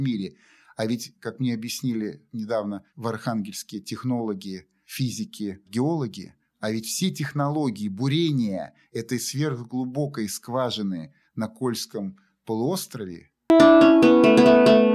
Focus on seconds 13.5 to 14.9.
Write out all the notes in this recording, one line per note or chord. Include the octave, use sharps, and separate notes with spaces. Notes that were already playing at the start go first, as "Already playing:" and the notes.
Already playing: E4
D4
C#4
B3
A3
B3
A3
A3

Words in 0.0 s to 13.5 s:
мире. А ведь, как мне объяснили недавно в Архангельске технологи, физики, геологи, а ведь все технологии бурения этой сверхглубокой скважины на Кольском полуострове,